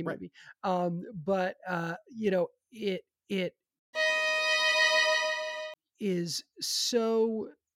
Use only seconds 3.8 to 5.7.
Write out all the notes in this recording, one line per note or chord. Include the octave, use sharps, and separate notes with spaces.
D#5 B5